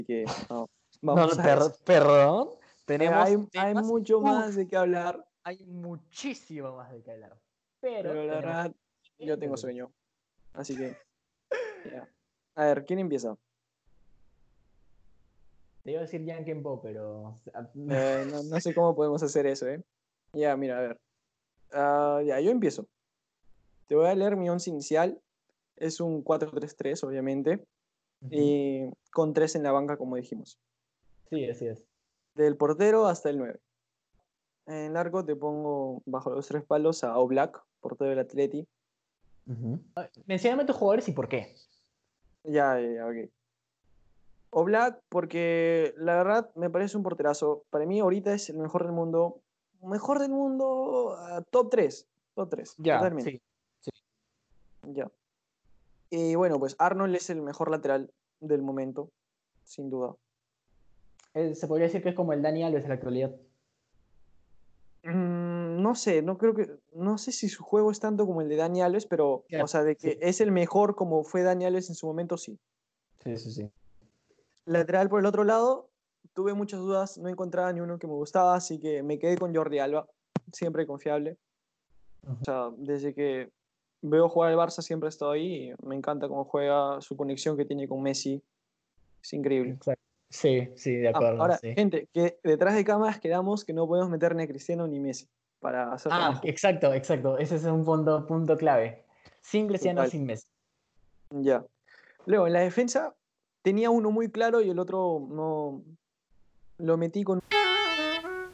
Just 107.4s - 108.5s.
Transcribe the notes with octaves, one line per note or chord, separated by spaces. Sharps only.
G#4 A4
F#4
G#4
E4
D#4
E4
E4
F#4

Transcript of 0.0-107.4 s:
que no, No, vamos a per- perdón. Tenemos hay, hay mucho más de qué hablar. hay muchísimo más de qué hablar. Pero, Pero la verdad, yo tengo sueño. Así que. ya. A ver, ¿quién empieza? Te iba a decir Yankee Po, pero. Eh, no, no sé cómo podemos hacer eso, ¿eh? Ya, mira, a ver. Ah, ya, yo empiezo. Te voy a leer mi once inicial. Es un 4-3-3, obviamente. Y con tres en la banca, como dijimos. Sí, así es. Del portero hasta el 9. En largo te pongo bajo los tres palos a Oblak, portero del Atleti. Mencióname tus jugadores y por qué. Ya, ya, ok. Oblak, porque la verdad me parece un porterazo. Para mí ahorita es el mejor del mundo. Mejor del mundo, ah, top 3. Top 3. Ya, totalmente. sí. Ya. Y bueno, pues Arnold es el mejor lateral del momento, sin duda. Eh, Se podría decir que es como el Dani Alves en la actualidad. Mm, no sé, no creo que. No sé si su juego es tanto como el de Dani Alves, pero, Ya, o sea, de que sí. es el mejor como fue Dani Alves en su momento, sí. Sí, sí, sí. Lateral por el otro lado, tuve muchas dudas, no encontraba ni uno que me gustaba, así que me quedé con Jordi Alba, siempre confiable. O sea, desde que veo jugar el Barça siempre ha estado ahí y me encanta cómo juega, su conexión que tiene con Messi, es increíble. Exacto. Sí, sí, de Ah, acuerdo. ahora, sí. gente, que detrás de cámaras quedamos que no podemos meter ni a Cristiano ni Messi para hacer Ah, trabajo. exacto, exacto. Ese es un punto, punto clave. Sin Cristiano, Total. sin Messi. Ya. Luego, en la defensa tenía uno muy claro y el otro no. Lo metí con